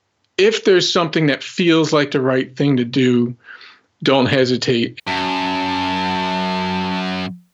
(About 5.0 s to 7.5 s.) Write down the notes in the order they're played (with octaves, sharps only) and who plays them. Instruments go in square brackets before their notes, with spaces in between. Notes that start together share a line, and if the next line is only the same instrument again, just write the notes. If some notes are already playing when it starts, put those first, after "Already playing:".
[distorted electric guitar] F#2 [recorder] A5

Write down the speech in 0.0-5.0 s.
if there's something that feels like the right thing to do, don't hesitate.